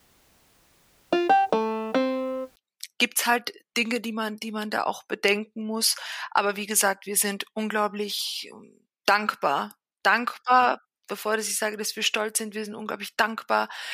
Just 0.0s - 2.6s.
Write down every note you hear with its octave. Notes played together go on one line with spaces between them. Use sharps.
F4
G4
A3
C4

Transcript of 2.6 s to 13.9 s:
gibt's halt Dinge, die man, die man da auch bedenken muss. Aber wie gesagt, wir sind unglaublich ähm, dankbar dankbar bevor ich sage, dass wir stolz sind, wir sind unglaublich dankbar,